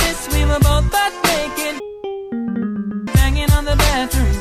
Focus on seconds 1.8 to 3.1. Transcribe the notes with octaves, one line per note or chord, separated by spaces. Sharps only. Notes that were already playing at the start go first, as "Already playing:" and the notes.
Already playing: G#4
G4
A#3
G3
A#3
G#3
G3
G#3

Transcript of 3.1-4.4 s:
banging on the bathroom